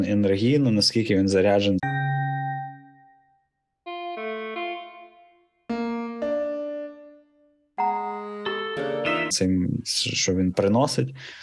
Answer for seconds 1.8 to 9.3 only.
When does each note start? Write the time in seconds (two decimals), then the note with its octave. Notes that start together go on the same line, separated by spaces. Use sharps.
1.83 C#3 G5 A#6
3.86 F4
4.17 A3
4.56 F4
5.69 A#3
6.22 D4
7.78 G#3 F#5 A#5
8.46 G4 A4
8.77 C#3 A#3 D4
9.05 E3 D#4 F4 E5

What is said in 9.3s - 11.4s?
цим, що він приносить,